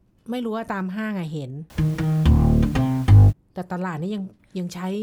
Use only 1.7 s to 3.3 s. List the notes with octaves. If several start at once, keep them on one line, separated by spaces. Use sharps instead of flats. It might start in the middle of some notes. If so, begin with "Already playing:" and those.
D#3
D#3
D1
D3
C3
G1